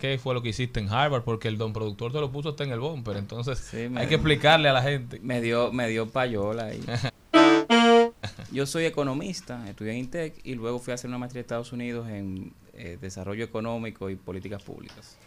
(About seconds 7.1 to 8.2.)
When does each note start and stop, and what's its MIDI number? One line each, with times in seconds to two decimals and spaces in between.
7.34 7.58 50
7.34 7.58 63
7.34 7.58 64
7.70 8.02 58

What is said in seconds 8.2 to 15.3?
Yo soy economista, estudié en Intec y luego fui a hacer una maestría en Estados Unidos en eh, desarrollo económico y políticas públicas.